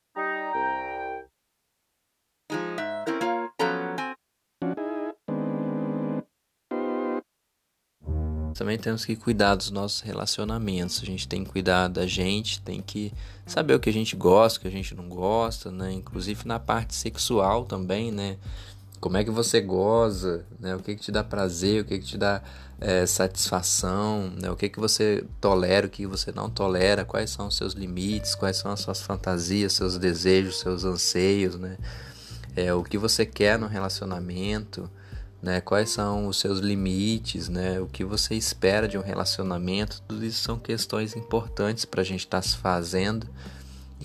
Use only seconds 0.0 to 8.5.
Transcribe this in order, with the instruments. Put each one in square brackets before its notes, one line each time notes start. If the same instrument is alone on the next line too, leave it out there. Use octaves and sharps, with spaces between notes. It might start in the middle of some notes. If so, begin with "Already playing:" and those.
[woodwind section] G3 D#4 [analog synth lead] A#5
[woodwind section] C2 G5
[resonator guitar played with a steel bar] F3 G#3 D#4
G#2 E5
C4 C#4 E4 A#4
A#3 F4 C#5
F3 F#3 B3 C#4 A4 A#5
C4 G#5
[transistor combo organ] F3 C#4 D4 F#4
D#4 E4 G#4
D#3 G#3 B3 C4 D4
B3 D#4 F4 G4 C5
[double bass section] D#2